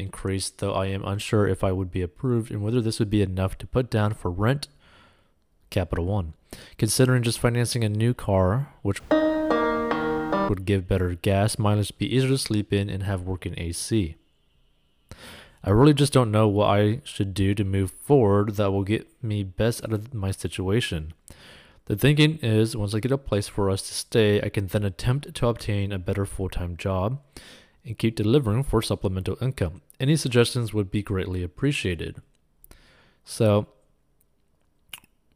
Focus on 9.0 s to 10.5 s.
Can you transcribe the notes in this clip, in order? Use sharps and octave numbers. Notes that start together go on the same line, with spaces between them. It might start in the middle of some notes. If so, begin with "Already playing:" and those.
D#4
A#3
D#3
G3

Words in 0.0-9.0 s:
increase, though I am unsure if I would be approved and whether this would be enough to put down for rent. Capital One. Considering just financing a new car, which